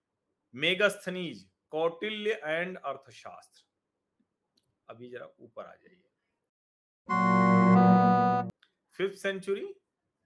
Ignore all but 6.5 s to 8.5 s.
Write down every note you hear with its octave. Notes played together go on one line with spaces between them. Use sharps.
A#2 F#3 F#4 C6
B3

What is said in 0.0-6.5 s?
मेगस्थनीज कौटिल्य एंड अर्थशास्त्र। अभी जरा ऊपर आ जाइए।